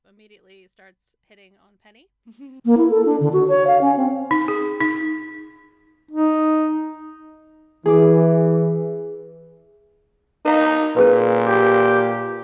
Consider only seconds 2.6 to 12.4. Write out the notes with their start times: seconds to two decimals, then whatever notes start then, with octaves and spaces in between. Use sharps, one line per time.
2.65 A#3
2.77 E4
2.90 A4
3.05 D4
3.20 D3
3.33 F#4
3.48 C#5
3.67 F5
3.81 C#4
3.97 C4
4.31 D#4
4.48 G#4
4.81 D#4
6.11 D#4
7.86 E3 G#4 D6
10.45 D#4 A#4 F5 A#5
10.96 A#2 C#4 G#4 B4
11.46 G4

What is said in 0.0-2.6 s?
immediately starts hitting on Penny.